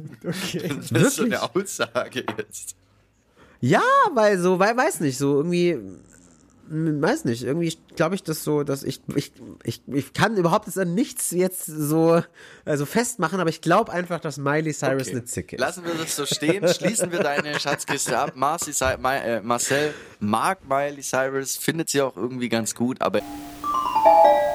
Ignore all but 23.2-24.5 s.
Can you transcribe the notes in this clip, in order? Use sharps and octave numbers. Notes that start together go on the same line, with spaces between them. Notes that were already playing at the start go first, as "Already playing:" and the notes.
Already playing: D4 F5
D6
C6
B5
A5
E5 G#5
D5 F5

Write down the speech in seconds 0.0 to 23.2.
Okay. Das ist so eine Aussage jetzt. Ja, weil so, weil weiß nicht, so irgendwie, weiß nicht, irgendwie glaube ich das so, dass ich, ich, ich, ich kann überhaupt jetzt an nichts jetzt so, also festmachen, aber ich glaube einfach, dass Miley Cyrus Okay. eine Zicke ist. Lassen wir das so stehen, schließen wir deine Schatzkiste ab. Marcy, Cy- Ma- äh, Marcel mag Miley Cyrus, findet sie auch irgendwie ganz gut, aber